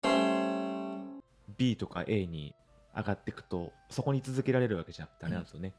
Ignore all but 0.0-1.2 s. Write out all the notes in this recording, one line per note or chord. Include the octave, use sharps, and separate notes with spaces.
G3 A3 C#4 C5